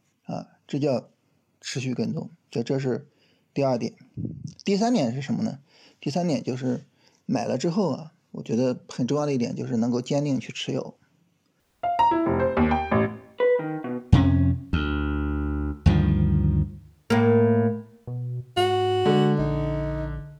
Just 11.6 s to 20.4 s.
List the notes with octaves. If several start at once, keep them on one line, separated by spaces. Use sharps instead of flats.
F5
A#5
E4
F1
C5
D#2
G5
A1
B4
D#3
B2
F2 C3 C#4
D2
D2 G2 D#3 F3
A2 A#3
B2
G#2 F#4
D3 G#3
A#1 D#4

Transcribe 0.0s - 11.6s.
啊，这叫持续跟踪，这这是第二点。第三点是什么呢？第三点就是买了之后啊，我觉得很重要的一点就是能够坚定去持有。